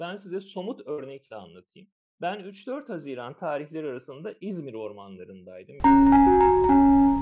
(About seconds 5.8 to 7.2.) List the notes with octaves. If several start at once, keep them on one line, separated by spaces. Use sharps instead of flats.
C#4 A#5
A#5
G#5
F#4
A#5
A#5
C#4 G#5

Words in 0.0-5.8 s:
Ben size somut örnekle anlatayım. Ben 3-4 Haziran tarihleri arasında İzmir ormanlarındaydım.